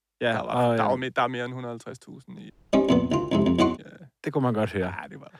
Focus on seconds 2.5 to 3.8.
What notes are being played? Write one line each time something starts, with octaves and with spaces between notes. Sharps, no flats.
G3 C4 C#4 D#4
F2 A#2 B3
D2 F4
F2 G#2 C3
F2
E2 F#3 D#4 F#5 C6 C#6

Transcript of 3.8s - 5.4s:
Øh, det kunne man godt høre. ja, det var der.